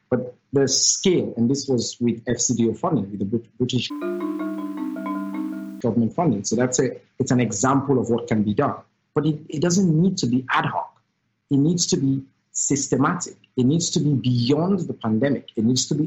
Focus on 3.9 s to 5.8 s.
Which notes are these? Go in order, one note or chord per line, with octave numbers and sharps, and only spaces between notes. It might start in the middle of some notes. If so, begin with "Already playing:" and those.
Already playing: D4
G3 F4
D4 D#4
G3 D#4
D4
C4 D#4
G3
D4
G3
C4 D#4
G3